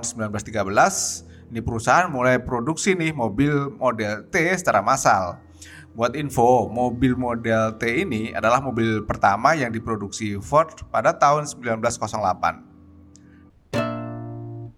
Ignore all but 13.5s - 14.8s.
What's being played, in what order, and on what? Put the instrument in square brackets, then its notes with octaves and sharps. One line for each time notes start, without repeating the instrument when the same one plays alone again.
[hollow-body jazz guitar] A#2 D4 E5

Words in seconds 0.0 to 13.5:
1913 ini perusahaan mulai produksi nih mobil model T secara massal. Buat info, mobil model T ini adalah mobil pertama yang diproduksi Ford pada tahun 1908.